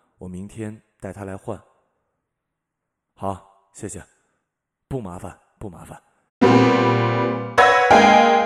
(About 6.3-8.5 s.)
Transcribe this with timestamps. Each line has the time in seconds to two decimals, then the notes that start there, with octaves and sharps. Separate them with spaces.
6.41 A#2 G3 B3 C4
7.58 B4 C#5 F#5 E6 G#6 A#6
7.91 G#3 A#3 F5 G5 G#5